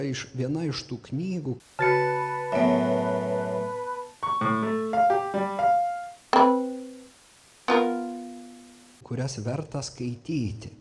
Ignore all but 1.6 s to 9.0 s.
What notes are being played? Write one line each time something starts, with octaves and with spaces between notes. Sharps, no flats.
C#3 F#4 B4 A5 A6 C#7
F#2 A2 B3 E5
C#6
A2
A3
F5
G4
G3
F5
C4 B4
B3 F4 A#4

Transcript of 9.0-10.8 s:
kurias verta skaityti.